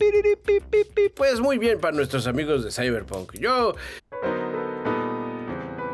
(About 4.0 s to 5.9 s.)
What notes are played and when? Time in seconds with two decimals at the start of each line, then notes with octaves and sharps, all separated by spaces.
4.12 B4 C#5
4.22 D3 F#3 B3 D#4 A#4 C5
4.54 A4 B4
4.85 A#2 G3 B3 D#4 A4 B4
5.48 E2 C#3 E3 G3 C4
5.78 B4